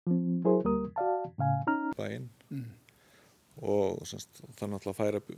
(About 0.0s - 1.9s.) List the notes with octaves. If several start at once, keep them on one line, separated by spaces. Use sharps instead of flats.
F3 C4
F#3 E4 G#4 A#4 C5
D2 G3 A#3 A#4 D#6
F#4 D5 F5 A5
A2 C#3 F5 G#5
C#4 D#4 A#5 F6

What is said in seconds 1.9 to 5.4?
bæinn. Mm. og semst, það náttúrulega að færa